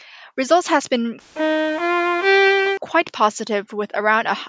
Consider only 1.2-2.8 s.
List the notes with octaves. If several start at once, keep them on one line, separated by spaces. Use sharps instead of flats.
D#4
F4
G4